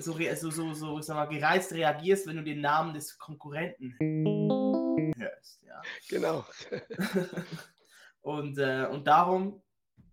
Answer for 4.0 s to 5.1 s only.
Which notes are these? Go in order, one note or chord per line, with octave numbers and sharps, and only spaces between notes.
D#3
G#3
C4
E4
D#3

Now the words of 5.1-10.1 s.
hörst. Ja. Genau. und, äh, und darum,